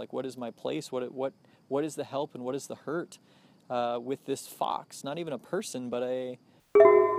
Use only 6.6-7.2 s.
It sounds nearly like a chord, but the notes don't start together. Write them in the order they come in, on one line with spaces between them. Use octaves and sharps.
G#4 E5 F#4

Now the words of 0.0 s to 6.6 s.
Like what is my place? What what what is the help and what is the hurt uh, with this fox? Not even a person but a